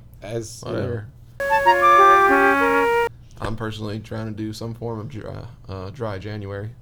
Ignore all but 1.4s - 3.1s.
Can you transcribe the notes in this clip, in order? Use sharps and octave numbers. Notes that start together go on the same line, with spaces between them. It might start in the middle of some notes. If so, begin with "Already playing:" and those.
Already playing: C#5
A5
F4 A#5
D6
G4
C#4
A#4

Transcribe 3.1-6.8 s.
I'm personally trying to do some form of dry, uh, dry January.